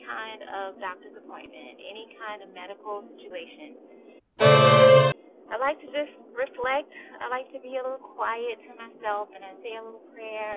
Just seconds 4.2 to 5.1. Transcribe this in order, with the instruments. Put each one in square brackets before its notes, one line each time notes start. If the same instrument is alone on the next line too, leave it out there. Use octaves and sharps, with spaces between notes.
[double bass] A#2 C#3 [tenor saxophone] A3 [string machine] C5 [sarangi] D5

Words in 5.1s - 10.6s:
I like to just reflect. I like to be a little quiet to myself and I say a little prayer.